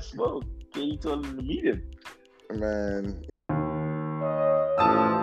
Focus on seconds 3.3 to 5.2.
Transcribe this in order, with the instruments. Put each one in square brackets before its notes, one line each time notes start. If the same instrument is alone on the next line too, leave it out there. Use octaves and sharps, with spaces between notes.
[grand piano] D#2
[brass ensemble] C#5 D#5
[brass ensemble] A1 F3 [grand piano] A5 D#6 E6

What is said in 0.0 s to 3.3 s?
smoke. KD told him to meet him. Man,